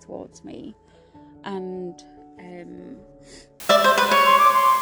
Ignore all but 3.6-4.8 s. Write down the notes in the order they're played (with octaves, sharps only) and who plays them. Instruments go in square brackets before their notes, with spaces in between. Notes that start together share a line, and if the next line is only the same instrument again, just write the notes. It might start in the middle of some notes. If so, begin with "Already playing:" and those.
[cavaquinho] D5 E5
C5
B4
[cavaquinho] C#5 [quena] C#6
[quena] C6
D6
C6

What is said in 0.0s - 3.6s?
towards me, and um,